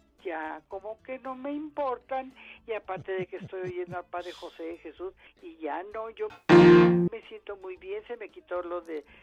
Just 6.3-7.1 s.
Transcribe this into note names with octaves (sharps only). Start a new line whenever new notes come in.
D#2 D#3 F3 A#3 F4
F3